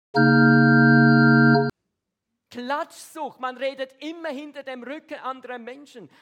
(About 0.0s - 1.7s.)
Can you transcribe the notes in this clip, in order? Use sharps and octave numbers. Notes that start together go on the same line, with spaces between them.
C#3 A#3 D#4 F6 G6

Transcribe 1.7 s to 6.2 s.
Klatschsucht, man redet immer hinter dem Rücken anderer Menschen.